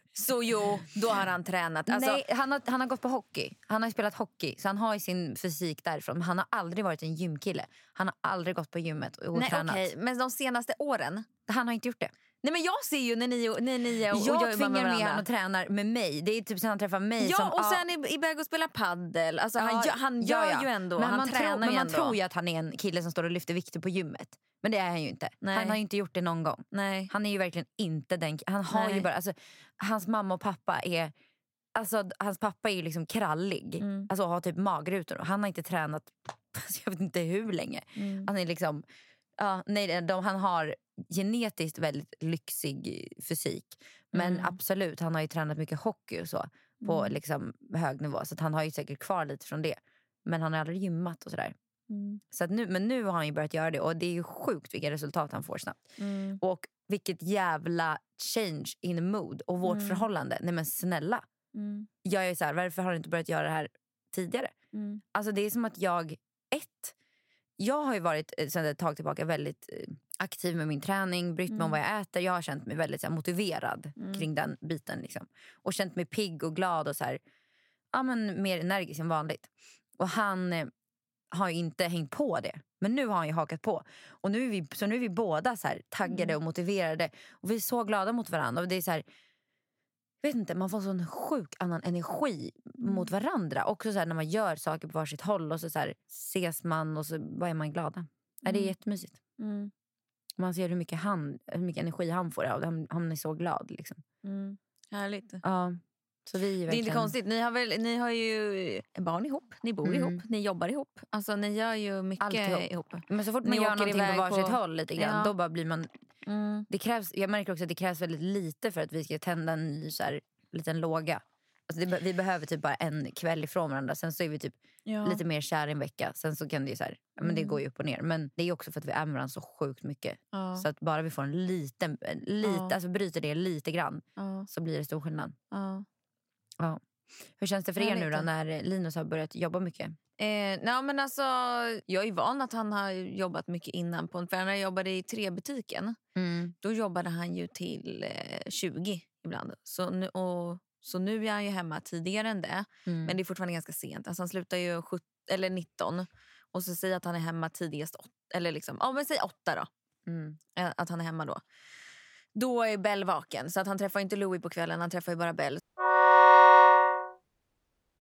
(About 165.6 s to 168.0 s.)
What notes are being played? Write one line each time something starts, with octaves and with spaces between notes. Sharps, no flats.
F#4 C5 D5 A#5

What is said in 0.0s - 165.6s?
så jo, då har han tränat. Alltså, Nej, han har, han har gått på hockey. Han har spelat hockey. Så han har ju sin fysik därifrån. Men han har aldrig varit en gymkille. Han har aldrig gått på gymmet och nej, tränat. okej, men de senaste åren Han har inte gjort det. Nej men jag ser ju när ni, när ni och Jag jobbar tvingar med honom och tränar med mig. Det är typ sen han träffar mig. Ja som, och sen är iväg och spelar paddel. Alltså, han, Ja, gör, han ja, gör ja. ju ändå, men han man tränar tror, Men man ändå. tror ju att han är en kille som står och lyfter vikter på gymmet. Men det är han ju inte. Nej. Han har ju inte gjort det någon gång. Nej. Han är ju verkligen inte den Han har Nej. ju bara, alltså, Hans mamma och pappa är... Alltså, hans pappa är ju liksom krallig. Mm. Alltså har typ magrutor. Han har inte tränat alltså, jag vet inte hur länge. Mm. Han är liksom... Ja, nej, de, han har genetiskt väldigt lyxig fysik. Men Mm. absolut, han har ju tränat mycket hockey och så. På liksom hög nivå. Så han har ju säkert kvar lite från det. Men han har aldrig gymmat och sådär. Mm. Så att nu, men nu har han ju börjat göra det och det är ju sjukt vilka resultat han får snabbt. Mm. Och vilket jävla change in mood och vårt förhållande. Nej men snälla. Mm. Jag är så här, varför har du inte börjat göra det här tidigare? Mm. Alltså det är som att jag, ett, jag har ju varit eh, sedan ett tag tillbaka väldigt eh, aktiv med min träning, brytt mig om vad jag äter. Jag har känt mig väldigt så här, motiverad kring den biten. Liksom. Och känt mig pigg och glad och så här, ja, men mer energisk än vanligt. Och han eh, har ju inte hängt på det. Men nu har han ju hakat på. Och nu är vi, så nu är vi båda så här, taggade och motiverade. Och vi är så glada mot varandra. Och det är så här, jag vet inte, man får sån sjuk annan energi mot varandra. Också så här, när man gör saker på varsitt håll och så, så här, ses man och så bara är man glada. Ja, det är jättemysigt. Mm. Man ser hur mycket, han, hur mycket energi han får av det. Han, han är så glad. Liksom. Mm. Härligt. Ja, så vi är Det är inte verkligen- konstigt. Ni har, väl, ni har ju barn ihop, ni bor Mm. ihop, ni jobbar ihop. Alltså ni gör ju mycket Alltihop. ihop. Men så fort Ni man gör någonting på varsitt på- håll lite grann, Ja. då bara blir man... Mm. Det krävs, jag märker också att det krävs väldigt lite för att vi ska tända en ny så här, liten låga. Alltså det, vi behöver typ bara en kväll ifrån varandra. Sen så är vi typ Ja. lite mer kär en vecka. Sen så kan det ju så här, ja, men det går ju upp och ner. Men det är också för att vi är med varandra så sjukt mycket. Ja. Så att bara vi får en liten, en lite, Ja. alltså bryter det lite grann så blir det stor skillnad. Ja. Ja. Hur känns det för er nu då när Linus har börjat jobba mycket? Eh, nej, men alltså, jag är van att han har jobbat mycket innan. På, för när jag jobbade i trebutiken då jobbade han ju till eh, 20 ibland. Så nu, och, så nu är han ju hemma tidigare än det. Mm. Men det är fortfarande ganska sent. Alltså han slutar ju 17, eller 19. Och så säger att han är hemma tidigast åt, eller liksom, ja, men säg 8 då. Mm. Att han är hemma då. Då är Bell vaken. Så att han träffar inte Louis på kvällen, han träffar ju bara Bell.